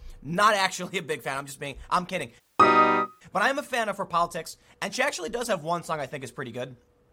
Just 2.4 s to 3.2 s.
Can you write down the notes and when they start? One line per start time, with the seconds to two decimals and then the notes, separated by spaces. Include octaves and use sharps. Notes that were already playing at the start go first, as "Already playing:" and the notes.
2.60 B2 G3 D#4 D#6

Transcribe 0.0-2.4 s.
Not actually a big fan. I'm just being, I'm kidding.